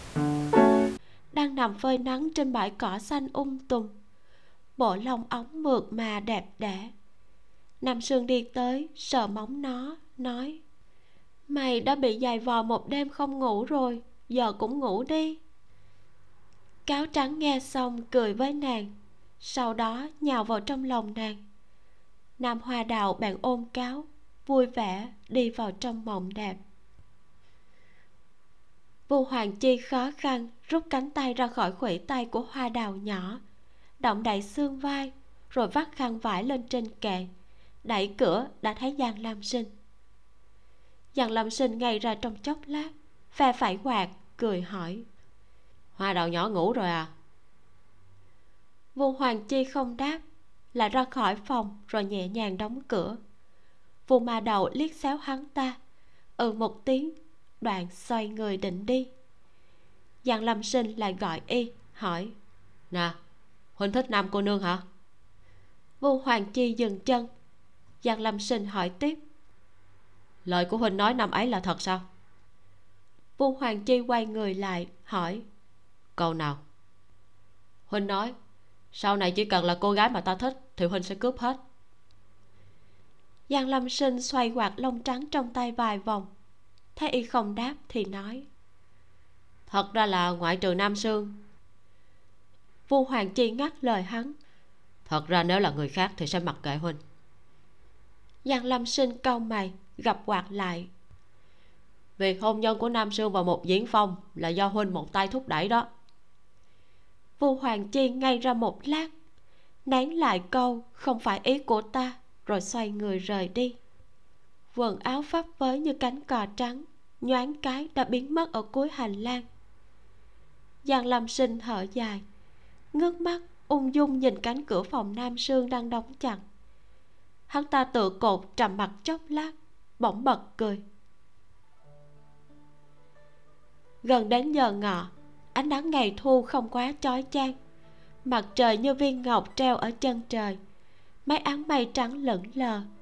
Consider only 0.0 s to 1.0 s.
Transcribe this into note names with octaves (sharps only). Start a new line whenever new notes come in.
D3
A3 C#4 F#4 A4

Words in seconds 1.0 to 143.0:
đang nằm phơi nắng trên bãi cỏ xanh um tùm. Bộ lông ống mượt mà đẹp đẽ. Nam sương đi tới, sờ móng nó, nói, mày đã bị dài vò một đêm không ngủ rồi, giờ cũng ngủ đi. Cáo trắng nghe xong cười với nàng, sau đó nhào vào trong lòng nàng nam hoa đào bèn ôm cáo, vui vẻ đi vào trong mộng đẹp. Vu hoàng chi khó khăn rút cánh tay ra khỏi khuỷu tay của hoa đào nhỏ, động đậy xương vai, rồi vắt khăn vải lên trên kệ, đẩy cửa đã thấy giang lam sinh. Giang lam sinh ngay ra trong chốc lát, phe phải quạt, cười hỏi, hoa đào nhỏ ngủ rồi à? Vu hoàng chi không đáp lại ra khỏi phòng rồi nhẹ nhàng đóng cửa. Vu ma đầu liếc xéo hắn ta. Ừ một tiếng đoạn xoay người định đi. Giang lâm sinh lại gọi y hỏi nè huynh thích nam cô nương hả? Vu hoàng chi dừng chân. Giang lâm sinh hỏi tiếp lời của huynh nói năm ấy là thật sao? Vu hoàng chi quay người lại hỏi câu nào? Huynh nói sau này chỉ cần là cô gái mà ta thích thì huynh sẽ cướp hết. Giang lâm sinh xoay quạt lông trắng trong tay vài vòng. Thấy y không đáp thì nói thật ra là ngoại trừ nam sương. Vu hoàng chi ngắt lời hắn thật ra nếu là người khác thì sẽ mặc kệ huynh. Giang lâm sinh cau mày gặp quạt lại. Việc hôn nhân của nam sương và một diễn phong là do huynh một tay thúc đẩy đó vu hoàng chi ngay ra một lát. Nén lại câu, không phải ý của ta. Rồi xoay người rời đi. Quần áo phấp phới như cánh cò trắng, nhoáng cái đã biến mất ở cuối hành lang. Giang lâm sinh thở dài, ngước mắt, ung dung nhìn cánh cửa phòng nam sương đang đóng chặt. Hắn ta tự cột, trầm mặt chốc lát, bỗng bật cười. Gần đến giờ ngọ ánh nắng ngày thu không quá chói chang. Mặt trời như viên ngọc treo ở chân trời. Mấy áng mây trắng lững lờ,